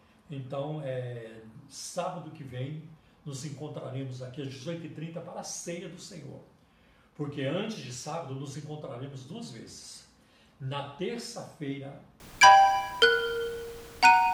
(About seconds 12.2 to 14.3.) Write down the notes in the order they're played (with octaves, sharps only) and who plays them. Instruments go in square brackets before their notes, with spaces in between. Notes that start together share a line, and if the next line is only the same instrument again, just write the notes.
[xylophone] D#5 G5 B5 G6 G#6 D7
A#4 F#6
F#5 A#5 F#6 D#7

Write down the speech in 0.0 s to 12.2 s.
Então, é, sábado que vem, nos encontraremos aqui às 18h30 para a ceia do Senhor. Porque antes de sábado, nos encontraremos duas vezes. Na terça-feira